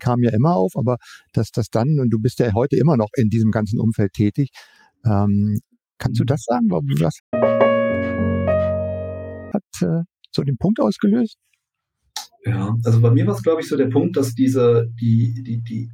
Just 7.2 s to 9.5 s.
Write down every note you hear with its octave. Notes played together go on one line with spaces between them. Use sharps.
A#2 D#5
C#5
A#2 C#5
F#2
F#1
D#5